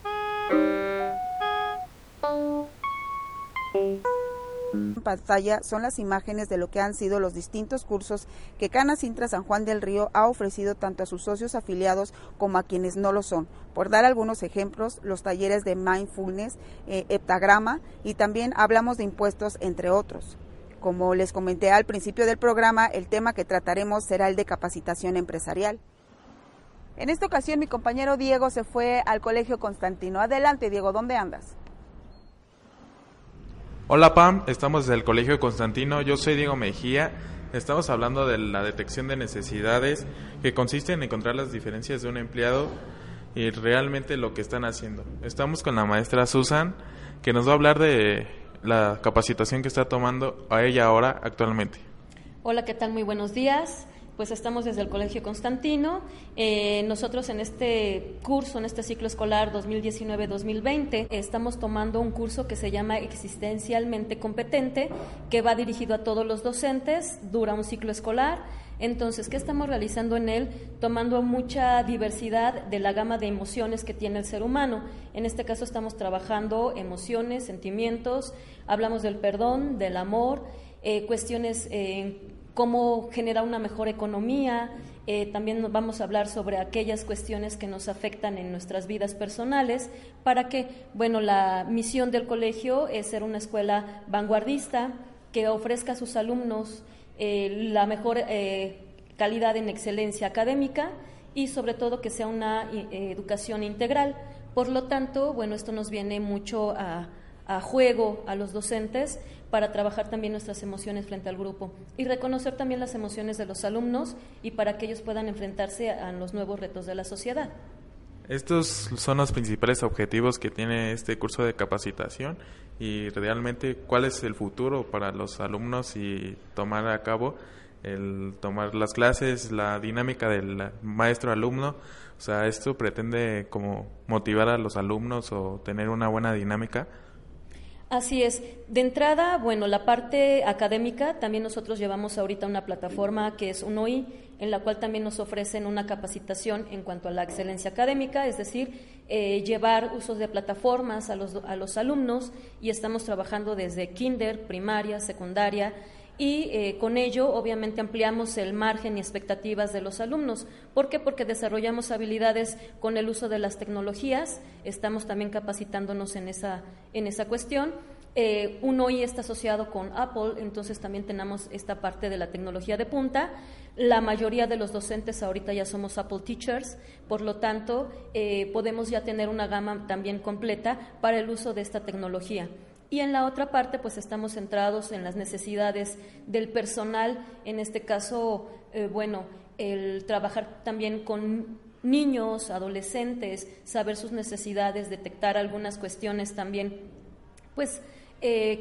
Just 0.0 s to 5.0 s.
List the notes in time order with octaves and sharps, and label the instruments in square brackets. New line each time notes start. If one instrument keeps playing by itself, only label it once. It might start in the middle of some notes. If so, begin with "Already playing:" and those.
[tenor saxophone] G#4
[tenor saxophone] G3 [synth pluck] D#4 C5 C#5
[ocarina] F#5
[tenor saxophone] G#4
[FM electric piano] D4
C#6
C6
G3
B4
G#2